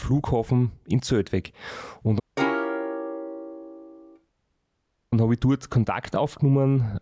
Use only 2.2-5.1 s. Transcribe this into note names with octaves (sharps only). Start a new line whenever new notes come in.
C#4 E4 F4 G4 A#4 C#5